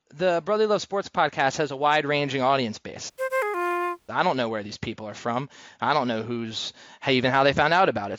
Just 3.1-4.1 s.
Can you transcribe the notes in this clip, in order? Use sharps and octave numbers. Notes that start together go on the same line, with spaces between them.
C5
C5
G#4
F4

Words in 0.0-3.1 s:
the Brotherly Love Sports podcast has a wide-ranging audience base.